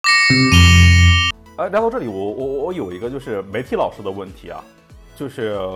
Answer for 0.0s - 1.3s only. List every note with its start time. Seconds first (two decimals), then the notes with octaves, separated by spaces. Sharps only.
0.04 D6 A#6 C#7
0.30 C3
0.52 F2 D#7 F7 G7